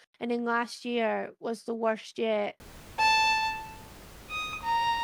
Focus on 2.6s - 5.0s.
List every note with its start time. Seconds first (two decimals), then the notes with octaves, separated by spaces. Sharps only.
2.99 A5
4.30 D#6
4.63 A#5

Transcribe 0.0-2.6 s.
And then last year was the worst yet.